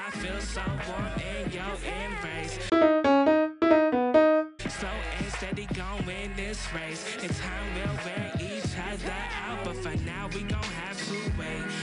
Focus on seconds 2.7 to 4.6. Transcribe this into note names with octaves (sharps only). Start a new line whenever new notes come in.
E4
D#4
C#4
D#4
E4
D#4
B3
D#4